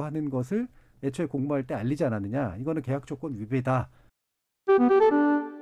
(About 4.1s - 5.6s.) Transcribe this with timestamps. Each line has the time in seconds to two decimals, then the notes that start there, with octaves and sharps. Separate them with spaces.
4.68 G4
4.79 B3
4.90 G4
5.00 A4
5.11 D4